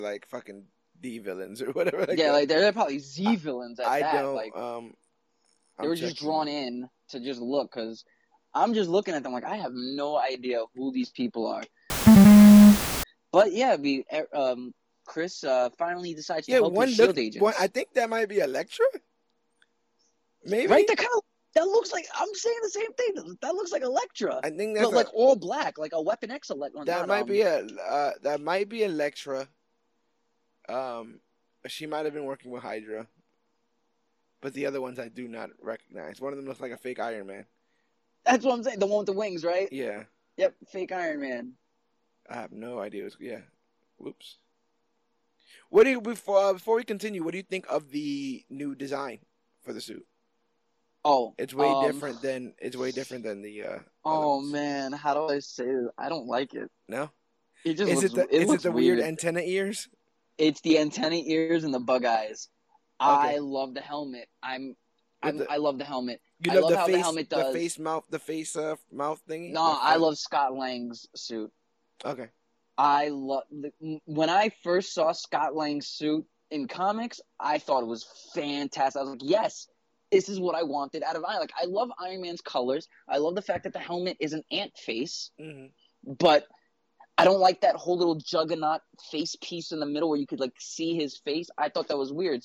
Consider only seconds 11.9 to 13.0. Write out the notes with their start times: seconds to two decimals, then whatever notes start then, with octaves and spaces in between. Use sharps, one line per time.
12.07 A3
12.16 G3
12.25 G#3